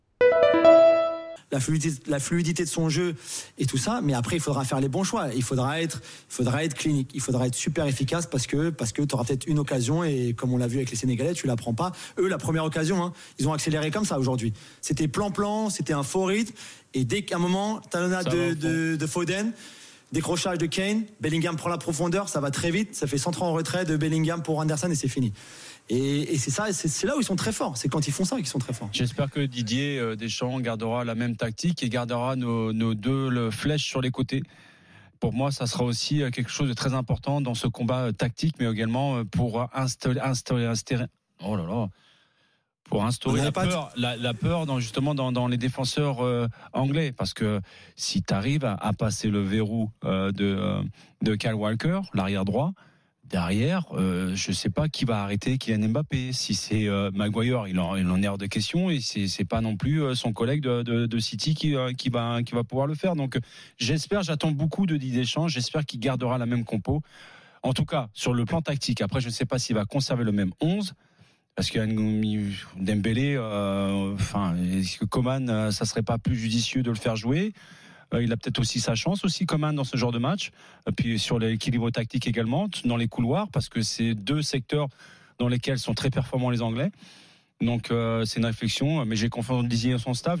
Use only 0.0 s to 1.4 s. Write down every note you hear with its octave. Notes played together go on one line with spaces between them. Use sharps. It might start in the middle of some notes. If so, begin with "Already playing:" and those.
B4
E5
D5
E4
E5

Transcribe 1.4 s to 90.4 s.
la fluidité, la fluidité de son jeu et tout ça. Mais après, il faudra faire les bons choix. Il faudra être, il faudra être clinique. Il faudra être super efficace parce que parce que tu auras peut-être une occasion et comme on l'a vu avec les Sénégalais, tu la prends pas. Eux, la première occasion, hein, ils ont accéléré comme ça aujourd'hui. C'était plan-plan, c'était un faux rythme. Et dès qu'à un moment, talonnade de, de, de Foden. Décrochage de Kane, Bellingham prend la profondeur, ça va très vite, ça fait centre en retrait de Bellingham pour Anderson et c'est fini. Et, c'est ça, c'est là où ils sont très forts. C'est quand ils font ça qu'ils sont très forts. J'espère que Didier euh, Deschamps gardera la même tactique et gardera nos, deux flèches sur les côtés. Pour moi, ça sera aussi euh, quelque chose de très important dans ce combat euh, tactique, mais également pour instaurer, instaurer, instaurer- oh là là, pour instaurer la peur, la, la peur dans justement dans, dans les défenseurs euh, anglais, parce que si tu arrives à, à passer le verrou euh, de euh, de Kyle Walker, l'arrière droit, derrière, euh, je sais pas qui va arrêter Kylian Mbappé. Si c'est euh, Maguire, il en, il en est hors de question, et c'est c'est pas non plus euh, son collègue de, de, de City qui, euh, qui va qui va pouvoir le faire. Donc j'espère, j'attends beaucoup de Didier Deschamps. J'espère qu'il gardera la même compo. En tout cas, sur le plan tactique. Après, je ne sais pas s'il va conserver le même 11. Parce qu'il y a une Dembélé, euh, enfin, est-ce que Coman, euh, ça serait pas plus judicieux de le faire jouer? Euh, Il a peut-être aussi sa chance aussi, Coman, dans ce genre de match. Et puis sur l'équilibre tactique également, dans les couloirs, parce que c'est deux secteurs dans lesquels sont très performants les Anglais. Donc euh, c'est une réflexion, mais j'ai confiance en Didier et son staff.